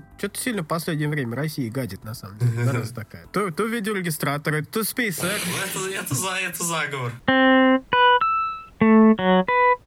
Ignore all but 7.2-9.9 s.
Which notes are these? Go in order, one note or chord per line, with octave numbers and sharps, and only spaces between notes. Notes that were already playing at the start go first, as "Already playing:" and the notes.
C4
B4
E6
A3
F#3
B4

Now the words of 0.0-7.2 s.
что-то сильно в последнее время России гадит, на самом деле. Раз такая. То, то видеорегистраторы, то SpaceX. Ну, это, это, за, это заговор.